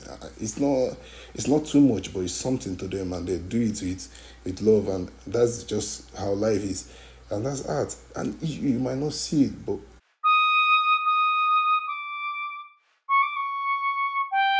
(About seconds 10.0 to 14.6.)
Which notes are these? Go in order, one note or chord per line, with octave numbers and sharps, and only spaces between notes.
D#6
D#6
D6
C#6
D6
C#6
G5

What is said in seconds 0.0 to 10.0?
Uh, it's not it's not too much, but it's something to them, and they do it with with love, and that's just how life is, and that's art. And you, you might not see it, but